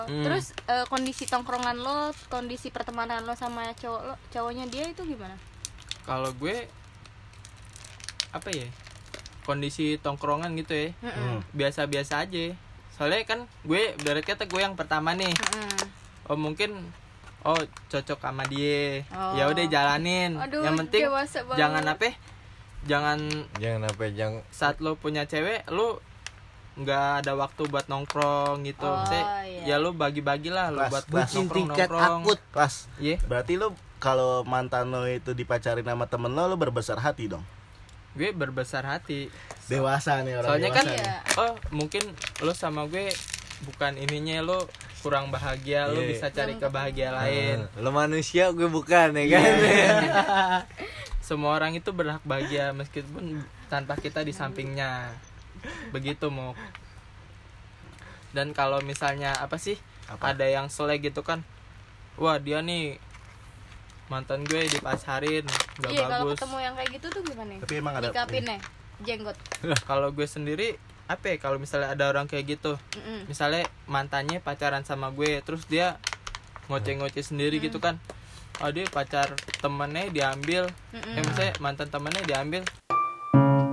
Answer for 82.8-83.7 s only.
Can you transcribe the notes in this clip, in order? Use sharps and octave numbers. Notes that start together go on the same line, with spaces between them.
D6
C#3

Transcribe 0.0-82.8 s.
Hmm. terus eh, kondisi tongkrongan lo kondisi pertemanan lo sama cowok lo cowoknya dia itu gimana? Kalau gue apa ya kondisi tongkrongan gitu ya. Hmm. Biasa-biasa aja. Soalnya kan gue berat kata gue yang pertama nih. Mm-mm. oh mungkin oh cocok sama dia Oh. ya udah jalanin Aduh, yang penting jangan apa ya, jangan Jangan apa jangan saat lo punya cewek lo nggak ada waktu buat nongkrong gitu Oh, Maksudnya, iya. ya lo bagi-bagi lah lo buat kelas Bucin nongkrong tingkat nongkrong akut. Kelas. iya Berarti lo kalau mantan lo itu dipacarin sama temen lo, lo berbesar hati dong. gue berbesar hati Dewasa nih orang soalnya dewasa kan nih. Iya. oh mungkin lo sama gue bukan ininya lo kurang bahagia lo Iya. bisa cari kebahagiaan lain. Lo manusia gue bukan ya kan? semua orang itu berhak bahagia meskipun tanpa kita di sampingnya. Begitu mau dan kalau misalnya apa sih? Apa? ada yang selek gitu kan wah dia nih mantan gue dipacarin gak iya kalau bagus. ketemu yang kayak gitu tuh gimana? Tapi emang ada Nyikapin nih jenggot. Kalau gue sendiri apa ya kalau misalnya ada orang kayak gitu? Mm-mm. misalnya mantannya pacaran sama gue terus dia ngoceh-ngoceh sendiri gitu kan. Oh dia pacar temennya diambil. Mm-mm. eh misalnya mantan temennya diambil.